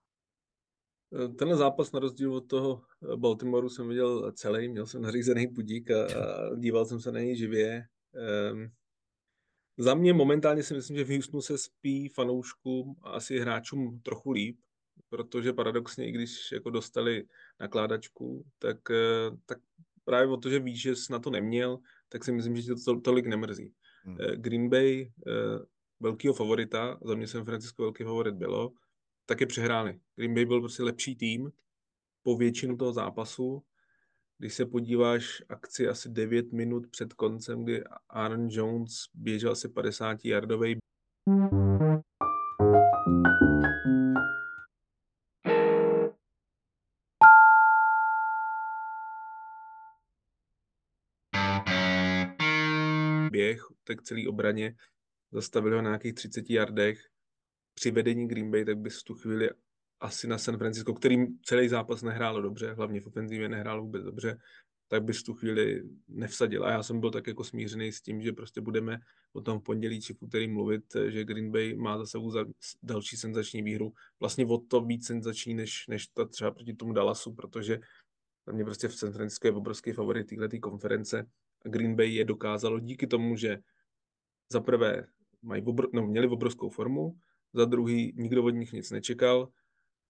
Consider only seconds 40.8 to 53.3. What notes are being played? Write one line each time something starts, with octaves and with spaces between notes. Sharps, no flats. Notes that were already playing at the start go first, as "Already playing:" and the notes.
G3
G2
D#3
D6
G#2
F5
D#6
F2
F#6
D2
G#6
C3
F6
F#2 E3 G#3 A#3 A#4 A5
A5 F6
G2
F#2 C#4
D#3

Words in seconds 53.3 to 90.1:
běh, tak celý obraně, zastavil ho na nějakých 30 yardech. Při vedení Green Bay, tak bys v tu chvíli asi na San Francisco, kterým celý zápas nehrálo dobře, hlavně v ofenzivě nehrálo vůbec dobře, tak bys tu chvíli nevsadil. A já jsem byl tak jako smířený s tím, že prostě budeme o tom v pondělí či v úterý mluvit, že Green Bay má za sebou za další senzační výhru. Vlastně o to víc senzační, než, než ta třeba proti tomu Dallasu, protože za mě prostě v San Francisco je obrovský favorit této konference a Green Bay je dokázalo díky tomu, že za prvé mají obr- no, měli obrovskou formu, za druhý nikdo od nich nic nečekal,